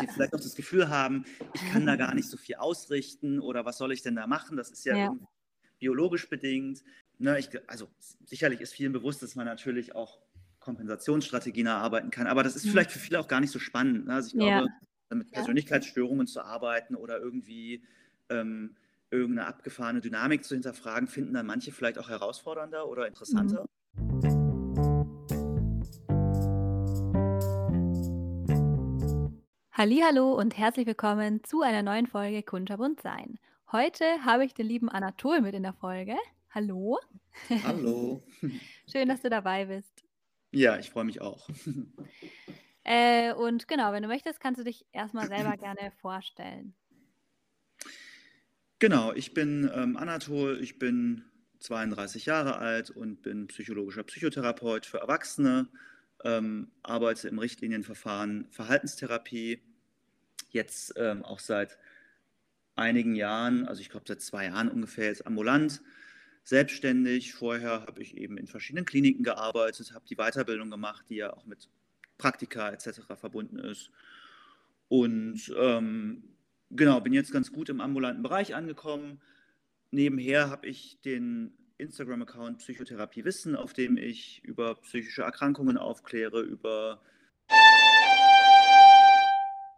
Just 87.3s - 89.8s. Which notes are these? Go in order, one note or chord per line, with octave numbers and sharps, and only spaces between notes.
A5
G5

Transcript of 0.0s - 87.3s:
sie vielleicht auch das Gefühl haben, ich kann da gar nicht so viel ausrichten oder was soll ich denn da machen? Das ist ja, ja. Biologisch bedingt. Ne, ich, also sicherlich ist vielen bewusst, dass man natürlich auch Kompensationsstrategien erarbeiten kann, aber das ist mhm. vielleicht für viele auch gar nicht so spannend. Ne? Also ich glaube, mit Persönlichkeitsstörungen zu arbeiten oder irgendwie ähm, irgendeine abgefahrene Dynamik zu hinterfragen, finden dann manche vielleicht auch herausfordernder oder interessanter. Mhm. Hallo und herzlich willkommen zu einer neuen Folge Kunterbunt sein. Heute habe ich den lieben Anatol mit in der Folge. Hallo. Hallo. Schön, dass du dabei bist. Ja, ich freue mich auch. Äh, und genau, wenn du möchtest, kannst du dich erstmal selber gerne vorstellen. Genau, ich bin ähm, Anatol, ich bin 32 Jahre alt und bin psychologischer Psychotherapeut für Erwachsene, ähm, arbeite im Richtlinienverfahren Verhaltenstherapie jetzt ähm, auch seit einigen Jahren, also ich glaube seit zwei Jahren ungefähr jetzt ambulant, selbstständig. Vorher habe ich eben in verschiedenen Kliniken gearbeitet, habe die Weiterbildung gemacht, die ja auch mit Praktika etc. verbunden ist. Und ähm, genau, bin jetzt ganz gut im ambulanten Bereich angekommen. Nebenher habe ich den Instagram-Account Psychotherapie Wissen, auf dem ich über psychische Erkrankungen aufkläre, über